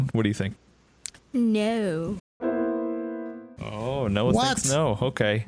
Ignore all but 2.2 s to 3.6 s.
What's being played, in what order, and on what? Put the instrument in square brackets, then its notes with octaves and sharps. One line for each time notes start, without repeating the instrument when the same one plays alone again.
[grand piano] A#3 B3 E4 C5